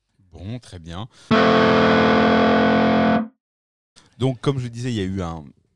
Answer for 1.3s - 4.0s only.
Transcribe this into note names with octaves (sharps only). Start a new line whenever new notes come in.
A3 C4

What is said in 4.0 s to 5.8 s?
Donc, comme je disais, il y a eu un,